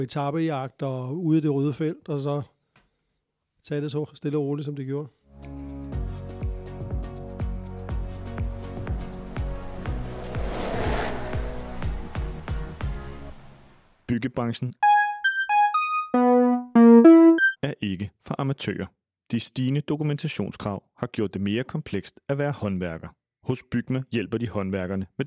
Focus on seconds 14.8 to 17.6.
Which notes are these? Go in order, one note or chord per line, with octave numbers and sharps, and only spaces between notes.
G#5
G6
G#5
D#6
B3
A#3
E4
G6